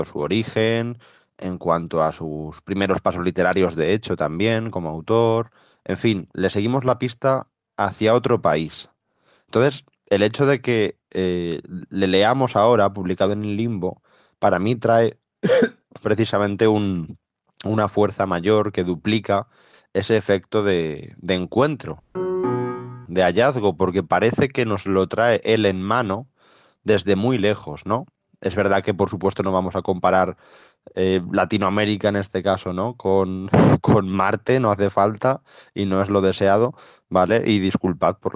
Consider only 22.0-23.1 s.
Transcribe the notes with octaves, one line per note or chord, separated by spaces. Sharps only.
F#3
B2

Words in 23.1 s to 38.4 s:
de hallazgo, porque parece que nos lo trae él en mano desde muy lejos, ¿no? Es verdad que, por supuesto, no vamos a comparar eh, Latinoamérica en este caso, ¿no? Con, con Marte, no hace falta y no es lo deseado, ¿vale? Y disculpad por